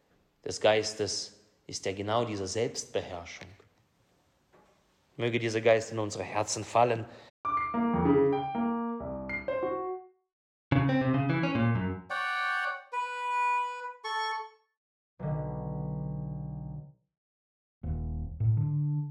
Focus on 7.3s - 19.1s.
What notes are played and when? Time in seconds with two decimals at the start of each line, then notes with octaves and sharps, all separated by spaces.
7.45 D6
7.57 C7
7.74 A#3
7.93 F2
8.05 C#3
8.33 G5
8.55 A#3
9.00 C2
9.29 C7
9.48 C5
9.63 F#4
10.72 C#3
10.89 C4
11.01 C3
11.14 C#3
11.30 E3
11.43 C#4
11.55 A#2
11.75 F#2
12.10 C#5 D5 F#5 G5
12.93 B4
14.04 A4 C#6
15.19 B1 D3
17.83 D#1
18.40 A2
18.57 D3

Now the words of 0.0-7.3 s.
des Geistes ist ja genau diese Selbstbeherrschung. Möge dieser Geist in unsere Herzen fallen,